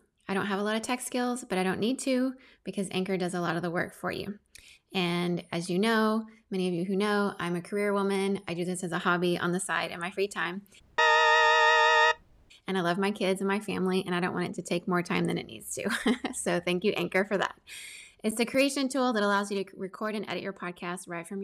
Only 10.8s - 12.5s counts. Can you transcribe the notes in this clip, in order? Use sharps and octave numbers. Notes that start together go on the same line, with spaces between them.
A#4 D#5 A5 A#5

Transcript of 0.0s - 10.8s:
I don't have a lot of tech skills, but I don't need to because Anchor does a lot of the work for you. And as you know, many of you who know, I'm a career woman. I do this as a hobby on the side in my free time.